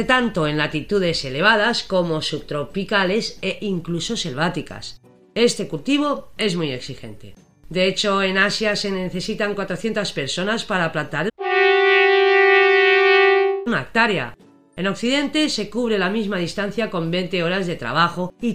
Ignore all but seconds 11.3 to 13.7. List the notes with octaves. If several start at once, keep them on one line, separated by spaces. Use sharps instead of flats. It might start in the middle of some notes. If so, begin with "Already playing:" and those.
F#4 G4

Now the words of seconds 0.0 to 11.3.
tanto en latitudes elevadas como subtropicales e incluso selváticas. Este cultivo es muy exigente. De hecho, en Asia se necesitan 400 personas para plantar